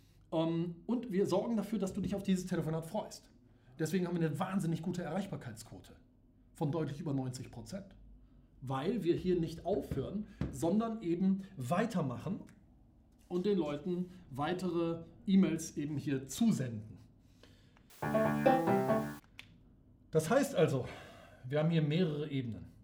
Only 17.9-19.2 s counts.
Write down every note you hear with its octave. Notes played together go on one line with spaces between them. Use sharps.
D2
A3
D2
E3 C4
C3 G3
D2 A3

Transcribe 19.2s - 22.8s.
Das heißt also, wir haben hier mehrere Ebenen.